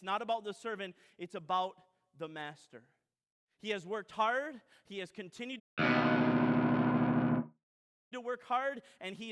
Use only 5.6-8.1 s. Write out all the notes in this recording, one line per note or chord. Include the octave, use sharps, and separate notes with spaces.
D#2 B2